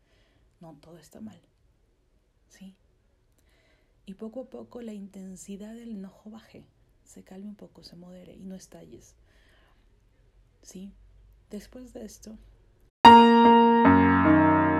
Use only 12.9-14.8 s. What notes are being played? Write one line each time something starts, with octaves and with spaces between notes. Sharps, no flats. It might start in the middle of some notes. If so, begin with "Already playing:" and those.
A#3 A#5
A#3
F#2
D#3